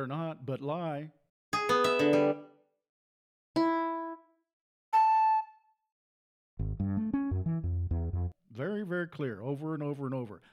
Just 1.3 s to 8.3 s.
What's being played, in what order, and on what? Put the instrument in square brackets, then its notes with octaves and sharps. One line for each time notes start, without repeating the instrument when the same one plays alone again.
[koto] G#4
B3
E5
D3
G3
[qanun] E4
[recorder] A5
[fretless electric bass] G#1
G2
A3
C#4
F#2
E3
F2
E2
F2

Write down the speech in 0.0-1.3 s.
are not, but lie.